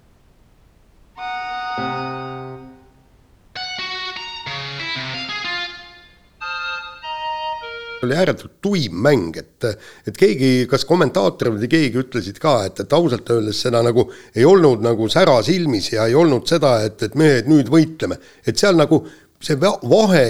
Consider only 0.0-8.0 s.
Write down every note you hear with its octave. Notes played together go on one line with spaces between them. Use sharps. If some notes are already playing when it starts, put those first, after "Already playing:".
F#5 A#5 D#6
C3
F#5
F#4
A#5
C#3
E4
C3
F5
G#4
F4
C5 A5 D#6 F6
D#5 A#5
A#4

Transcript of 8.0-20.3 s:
oli ääretult tuim mäng, et et keegi, kas kommentaatorid või keegi ütlesid ka, et, et ausalt öeldes seda nagu ei olnud nagu sära silmis ja ei olnud seda, et, et mehed nüüd võitleme, et seal nagu see vahe